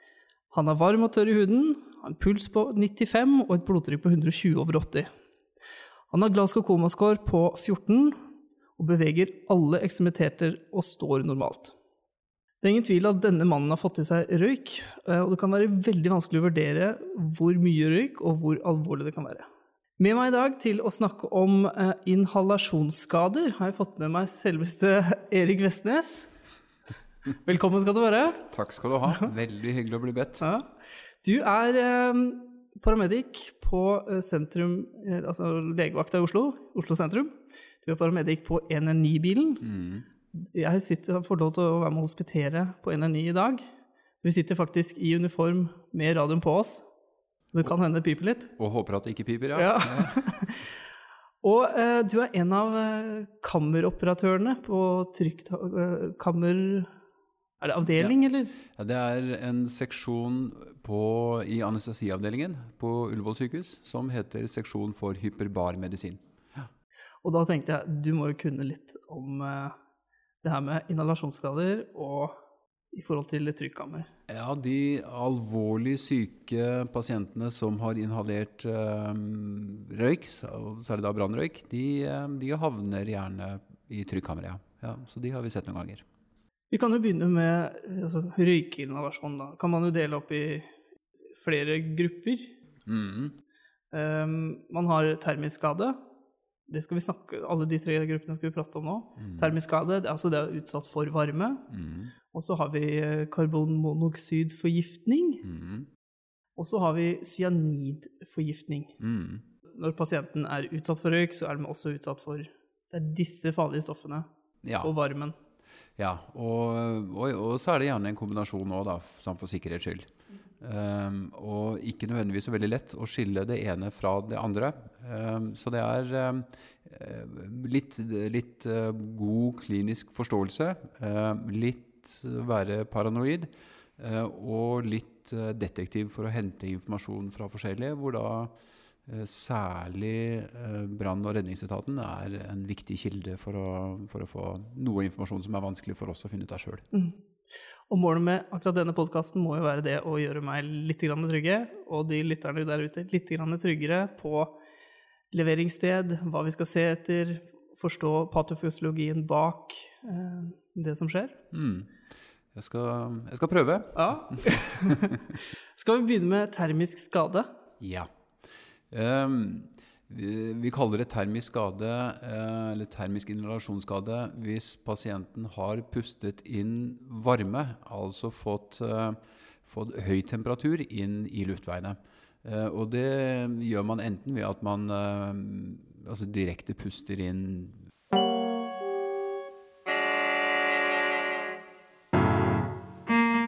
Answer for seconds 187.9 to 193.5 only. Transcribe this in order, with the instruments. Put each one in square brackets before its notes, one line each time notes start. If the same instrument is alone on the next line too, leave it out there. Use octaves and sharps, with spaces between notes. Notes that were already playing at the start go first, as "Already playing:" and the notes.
[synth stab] G3 [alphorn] A#3 [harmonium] C#5 [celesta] F#5 F#7
[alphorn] G4
[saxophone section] F3 F#3 G#3 D4
[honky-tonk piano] B1 [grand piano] F#2 A2 [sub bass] C#3
[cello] A#3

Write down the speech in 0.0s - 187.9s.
Han er varm og tørr i huden, har en puls på 95 og et blodtrykk på 120 over 80. Han har Glasgow Coma-score på 14 og beveger alle ekstremiteter og står normalt. Det er ingen tvil at denne mannen har fått i seg røyk, eh, og det kan være veldig vanskelig å vurdere hvor mye røyk og hvor alvorlig det kan være. Med meg i dag til å snakke om eh, inhalasjonsskader har jeg fått med meg selveste Erik Vestnes. Velkommen skal du være. Takk skal du ha. Veldig hyggelig å bli bedt. Ja. Du er eh, paramedic på eh, sentrum, eh, altså legevakta i Oslo, Oslo sentrum. Du er paramedic på 119-bilen. Jeg sitter, får lov til å være med å hospitere på 119 i dag. Vi sitter faktisk i uniform med radioen på oss. Så det kan hende det piper litt. Og håper at det ikke piper, ja. Ja. Og eh, du er en av eh, kammeroperatørene på trygt eh, kammer... Er det avdeling, eller? Ja, Det er en seksjon på, i anestesiavdelingen på Ullevål sykehus som heter seksjon for hyperbar medisin. Og da tenkte jeg, du må jo kunne litt om eh, det her med inhalasjonsskader og i forhold til trykkammer. Ja, de alvorlig syke pasientene som har inhalert eh, røyk, det da brannrøyk, de, eh, de havner gjerne i trykkammeret, ja. ja. Så de har vi sett noen ganger. Vi kan jo begynne med eh, altså, røykeinhalasjon. Da kan man jo dele opp i flere grupper. Mm. Um, man har termisk skade. Det skal vi snakke, Alle de tre gruppene skal vi prate om nå. Termisk skade, det, altså det er utsatt for varme. Mm. Og så har vi eh, karbonmonoksidforgiftning. Mm. Og så har vi cyanidforgiftning. Mhm. Når pasienten er utsatt for røyk, så er de også utsatt for det er disse farlige stoffene Ja. og varmen. Ja, og, og, og så er det gjerne en kombinasjon sånn for sikkerhets skyld. Um, og ikke nødvendigvis så veldig lett å skille det ene fra det andre. Um, så det er um, litt, litt uh, god klinisk forståelse, litt være paranoid, uh, og litt uh, detektiv for å hente informasjon fra forskjellige, hvor da særlig eh, brann- og redningsetaten er en viktig kilde for å, for å få noe informasjon som er vanskelig for oss å finne ut av sjøl. Og målet med akkurat denne podkasten må jo være det å gjøre meg litt grann trygge, og de lytterne der ute litt grann tryggere på leveringssted, hva vi skal se etter, forstå patofysiologien bak eh, det som skjer. Mm. Jeg, skal, jeg skal prøve. Ja. skal vi begynne med termisk skade? Ja. Ehm, vi, kaller det termisk skade, eh, eller termisk inhalasjonsskade, hvis pasienten har pustet inn varme, altså fått, eh, fått høy temperatur inn i luftveiene. Eh, og det gjør man enten ved at man altså direkte puster inn